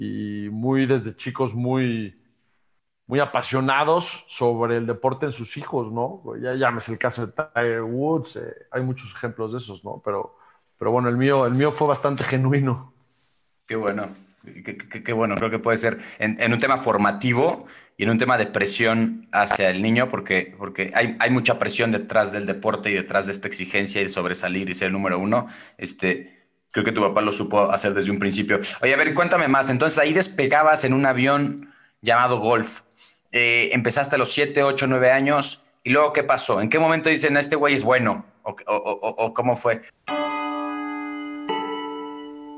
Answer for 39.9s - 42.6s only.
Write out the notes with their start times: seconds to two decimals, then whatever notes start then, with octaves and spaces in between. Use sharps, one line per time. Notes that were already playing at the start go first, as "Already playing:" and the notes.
40.08 D4 G#4 F#5 B5
41.49 A4 B5